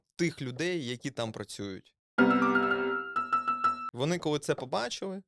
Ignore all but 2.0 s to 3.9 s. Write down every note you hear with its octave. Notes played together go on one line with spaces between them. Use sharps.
C2 C3 G3 B3 F6
E6
D6
F6
E6
F6
E6
E6
E6
E6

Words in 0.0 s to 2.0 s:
тих людей, які там працюють.